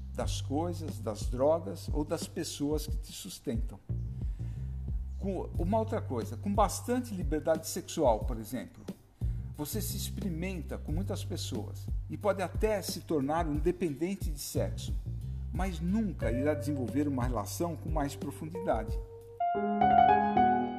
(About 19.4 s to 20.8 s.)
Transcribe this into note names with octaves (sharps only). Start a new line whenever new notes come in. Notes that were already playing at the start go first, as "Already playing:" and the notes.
Already playing: F5
G#3
C#3 F#5
F5
F#5
G#3 G#5
B2 F#5